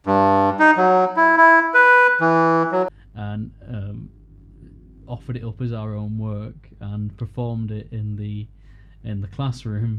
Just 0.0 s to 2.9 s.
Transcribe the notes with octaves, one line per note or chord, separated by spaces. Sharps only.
G2
D#4
F#3
E4
E4
B4
E3
F#3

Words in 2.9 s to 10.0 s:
and um, offered it up as our own work and performed it in the in the classroom.